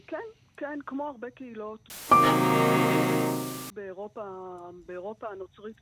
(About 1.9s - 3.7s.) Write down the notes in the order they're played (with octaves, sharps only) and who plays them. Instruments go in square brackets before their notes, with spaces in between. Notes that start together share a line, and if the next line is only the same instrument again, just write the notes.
[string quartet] C3 D#3 F#3 A#3 D#4 [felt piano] D6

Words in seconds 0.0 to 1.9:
כן, כן, כמו הרבה קהילות